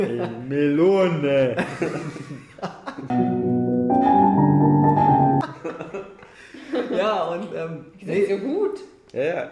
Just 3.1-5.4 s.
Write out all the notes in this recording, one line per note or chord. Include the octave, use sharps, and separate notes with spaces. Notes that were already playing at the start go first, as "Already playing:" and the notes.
Already playing: B2 F#5
F#3
B2
B3
C#4 G5
G#5
G3
A5
D3 A#5
A#3 A5
A#3 A5
G#5
C#3 G5
G5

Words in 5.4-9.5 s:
Ja, und ähm, sind so nee, gut. Ja, ja.